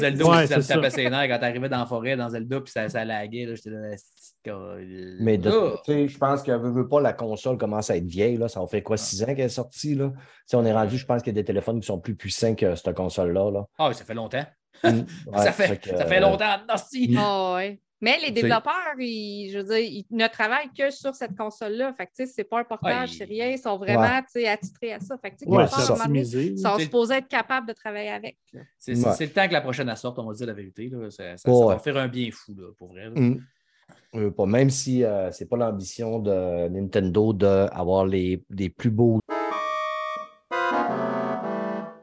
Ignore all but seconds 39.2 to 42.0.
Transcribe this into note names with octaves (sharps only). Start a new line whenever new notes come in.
D#4 E4 G#4 A4
D#5 C#6 D6
F4 B4 C5 F5 B5 D#6
A#3 B3 C#4 D#4 F4
C3 F#3 A3 B3
E3 G3 A3